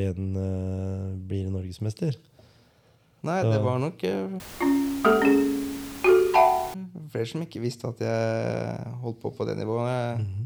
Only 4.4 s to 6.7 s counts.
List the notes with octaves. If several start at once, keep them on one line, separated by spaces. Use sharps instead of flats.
C#4 F4
G#3 A#3 G4 A4
C#4 G#4
F#4 G4 A4
E5 F#5 G5 A5 B5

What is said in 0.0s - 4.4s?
og en eh, blir norgesmester. Nei, det var nok